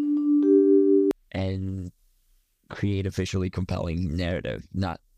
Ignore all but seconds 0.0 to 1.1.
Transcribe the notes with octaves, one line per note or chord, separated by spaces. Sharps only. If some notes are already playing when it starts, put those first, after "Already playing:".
Already playing: D4
D4
G4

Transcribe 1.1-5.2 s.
and create a visually compelling narrative, not